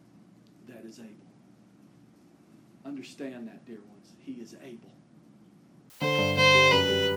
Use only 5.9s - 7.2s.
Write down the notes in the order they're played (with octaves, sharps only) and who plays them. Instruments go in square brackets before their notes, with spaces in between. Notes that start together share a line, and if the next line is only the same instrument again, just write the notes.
[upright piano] D3 [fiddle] C5
[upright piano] G2
[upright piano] D3 [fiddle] C5
[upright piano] G3
[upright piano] F#2 [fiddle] B4
[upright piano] G3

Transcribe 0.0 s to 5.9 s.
that is able. Understand that, dear ones. He is able.